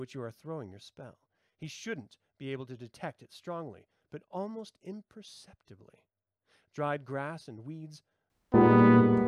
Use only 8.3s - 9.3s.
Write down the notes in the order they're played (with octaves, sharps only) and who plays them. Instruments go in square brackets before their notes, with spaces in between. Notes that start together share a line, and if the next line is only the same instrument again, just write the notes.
[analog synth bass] A#2 [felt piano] G3 G#3 D#4 [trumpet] B3